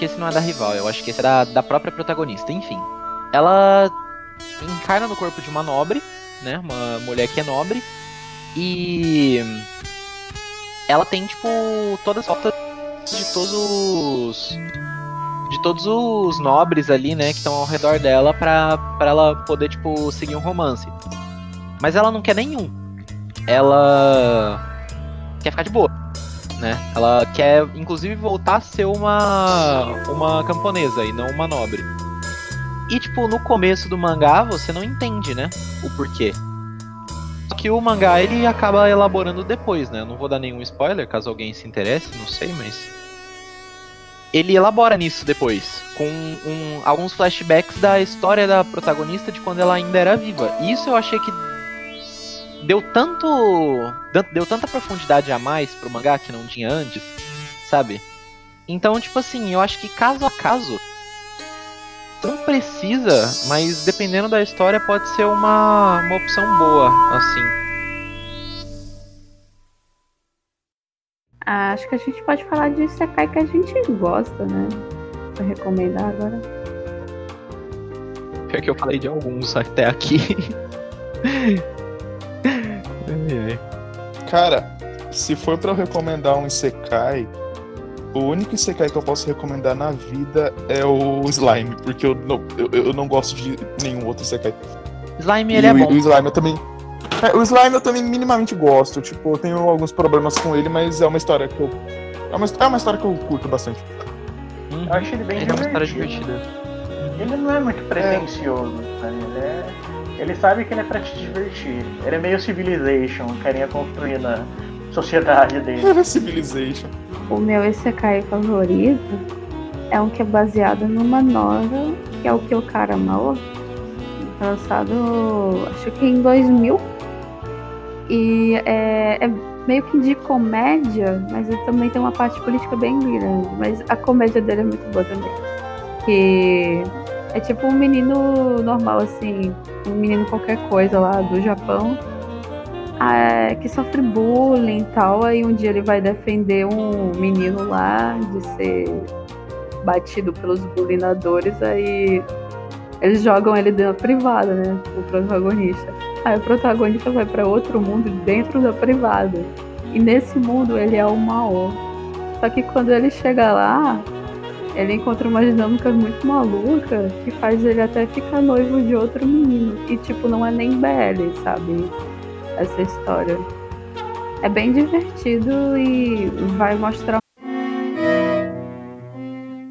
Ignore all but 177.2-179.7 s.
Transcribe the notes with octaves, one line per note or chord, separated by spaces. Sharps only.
A#3 C4 F#4
F#2 B2 E4 B4 D#5
B2
C4